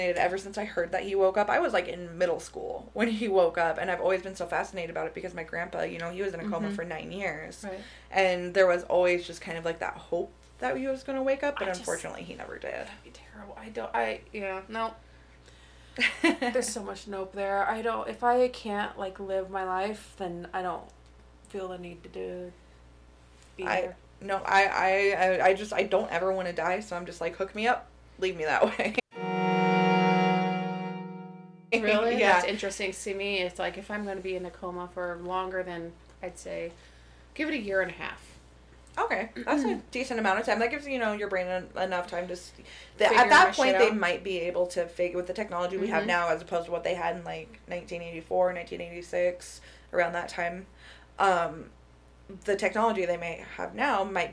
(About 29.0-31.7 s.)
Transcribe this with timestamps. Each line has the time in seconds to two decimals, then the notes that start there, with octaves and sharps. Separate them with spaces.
29.17 E3 F#3 A#4